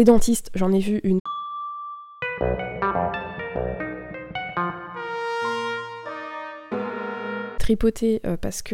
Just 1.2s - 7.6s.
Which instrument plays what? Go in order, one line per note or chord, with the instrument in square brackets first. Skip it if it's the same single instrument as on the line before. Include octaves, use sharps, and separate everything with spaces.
[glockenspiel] D6
[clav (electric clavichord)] B4
B1
F#5
G3
F2
A5
A#4
B1
D#4
C5
F#5
F3
[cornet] A#4
[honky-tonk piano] A#2 C6
[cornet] D#4 [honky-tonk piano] D5
[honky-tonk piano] A#1 G#3 B3 [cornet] A#4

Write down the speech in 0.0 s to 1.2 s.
dentistes, j'en ai vu une